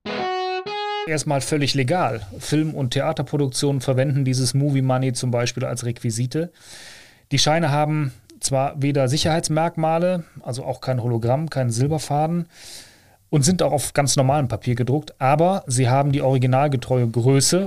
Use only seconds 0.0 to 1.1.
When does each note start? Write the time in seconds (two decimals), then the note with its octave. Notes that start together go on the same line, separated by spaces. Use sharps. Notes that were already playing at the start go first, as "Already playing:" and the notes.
0.06 G#3 B3
0.19 F#4
0.67 G#4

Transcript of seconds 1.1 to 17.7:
erstmal völlig legal. Film- und Theaterproduktionen verwenden dieses Movie Money zum Beispiel als Requisite. Die Scheine haben zwar weder Sicherheitsmerkmale, also auch kein Hologramm, kein Silberfaden, und sind auch auf ganz normalem Papier gedruckt, aber sie haben die originalgetreue Größe